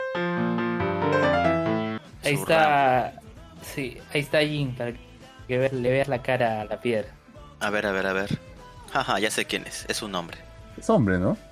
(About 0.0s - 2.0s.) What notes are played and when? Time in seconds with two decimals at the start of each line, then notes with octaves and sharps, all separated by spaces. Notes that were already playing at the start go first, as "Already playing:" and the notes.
Already playing: C5
0.15 F3
0.37 A#2
0.58 F3
0.80 G2
1.01 D3 A#4
1.12 C5
1.22 F2 D5
1.33 F5
1.44 E3 E5
1.66 A2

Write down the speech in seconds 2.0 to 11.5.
Ahí Su está, sí, ahí está Jin para que ve- le veas la cara a la piedra. A ver, a ver, a ver. Jaja, ya sé quién es. Es un hombre. Es hombre, ¿no?